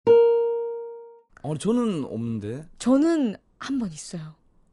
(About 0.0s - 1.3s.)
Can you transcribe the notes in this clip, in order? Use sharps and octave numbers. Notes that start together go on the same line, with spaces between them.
A#4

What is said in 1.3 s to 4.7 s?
어 저는 없는데. 저는 한번 있어요.